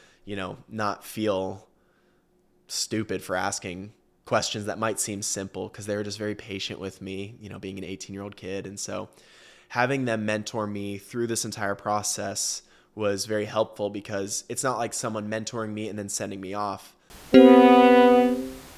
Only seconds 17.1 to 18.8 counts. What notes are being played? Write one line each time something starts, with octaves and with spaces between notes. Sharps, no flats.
B3 C4 G4 C5